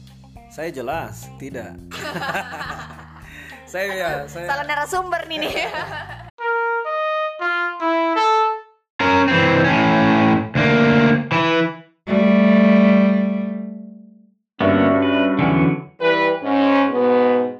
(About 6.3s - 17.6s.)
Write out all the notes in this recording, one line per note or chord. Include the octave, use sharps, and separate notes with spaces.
A#4
D#5
F4
E4
A4
C#4 A#4
E3 C4
A2 C#4
D2 A#3
E3 E4
G3 A3
G2 D3 A#3 B3 C#4 F#4 E5
B4
E2 D3 E3 F#3 C#4 F#5
E3 G3 B4
G#2 C#4
G#2 B2 B3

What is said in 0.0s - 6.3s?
Saya jelas tidak. saya ya, saya salah narasumber nih nih.